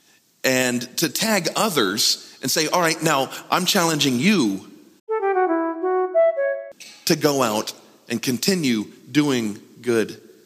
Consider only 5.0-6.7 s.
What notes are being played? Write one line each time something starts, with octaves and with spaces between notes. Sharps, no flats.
A4
G4
F#4
E4
F#4
E5
C#5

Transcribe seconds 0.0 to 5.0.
and to tag others and say, all right, now I'm challenging you